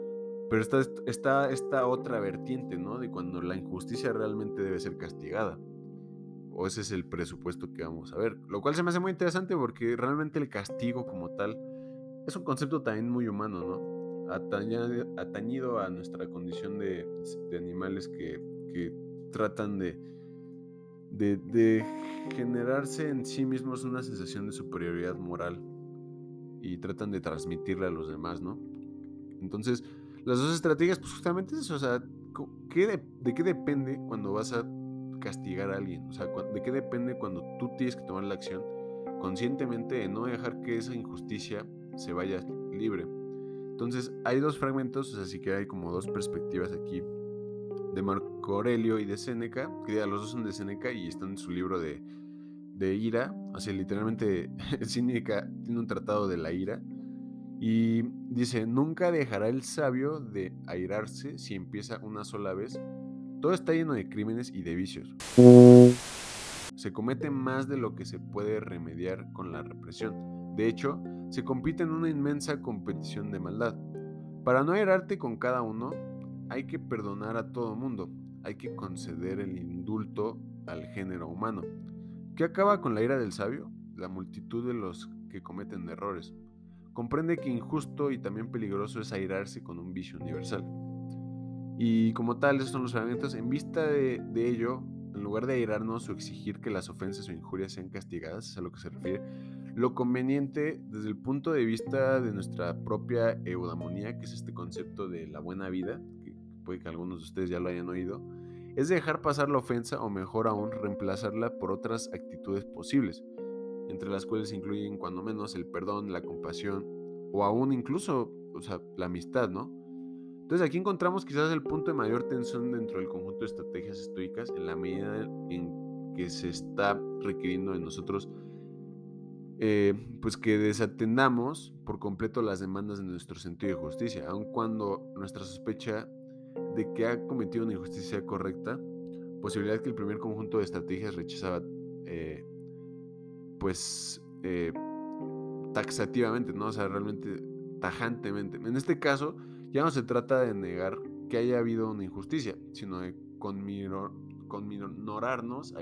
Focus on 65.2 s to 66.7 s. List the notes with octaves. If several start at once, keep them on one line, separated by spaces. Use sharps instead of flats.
B2